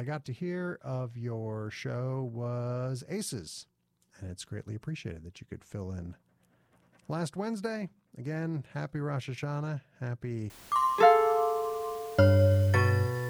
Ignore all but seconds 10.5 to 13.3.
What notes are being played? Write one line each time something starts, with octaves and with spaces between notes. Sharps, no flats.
C6 D6
G#4 A4 F5
G2 C#5 F6
B2 A6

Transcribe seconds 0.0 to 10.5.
got to hear of your show was Aces and it's greatly appreciated that you could fill in. Last Wednesday, again, happy Rosh Hashanah, happy